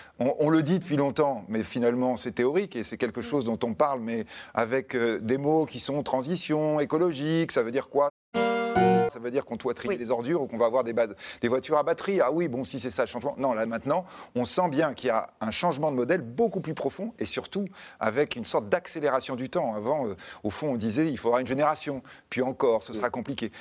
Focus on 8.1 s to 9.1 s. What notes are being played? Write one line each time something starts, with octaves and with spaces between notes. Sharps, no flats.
G3 A#3 F5
A#2 F#3 F4 A#4 F#5